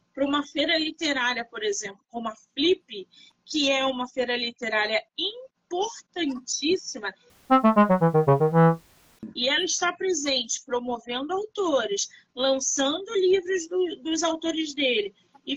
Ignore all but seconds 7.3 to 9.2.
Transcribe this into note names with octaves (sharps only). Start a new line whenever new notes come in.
C4
A3
G#3
F#3
E3
D#3
C#3
D#3
E3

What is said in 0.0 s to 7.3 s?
para uma feira literária, por exemplo, como a Flip, que é uma feira literária importantíssima,